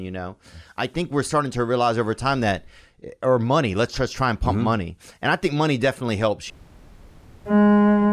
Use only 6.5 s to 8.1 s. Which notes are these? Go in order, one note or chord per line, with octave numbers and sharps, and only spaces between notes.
G#3